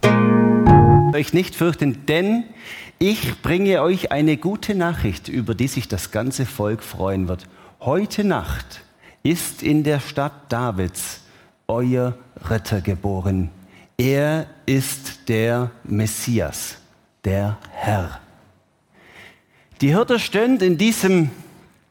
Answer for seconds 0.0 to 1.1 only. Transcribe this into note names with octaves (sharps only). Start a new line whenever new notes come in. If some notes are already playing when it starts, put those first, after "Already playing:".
A#2 G#3
F#1 A2 D3 F4 G#5